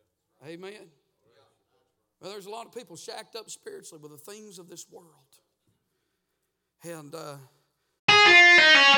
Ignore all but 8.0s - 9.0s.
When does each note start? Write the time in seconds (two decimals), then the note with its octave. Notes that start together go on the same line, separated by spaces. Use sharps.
8.09 G#4
8.26 F4
8.58 D#4
8.75 C#4